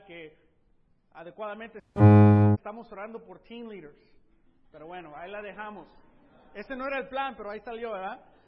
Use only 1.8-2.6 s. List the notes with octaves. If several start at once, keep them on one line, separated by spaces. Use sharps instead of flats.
G#2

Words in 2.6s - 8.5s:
estamos orando por team leaders. Pero bueno, ahí la dejamos. Ese no era el plan, pero ahí salió, ¿verdad?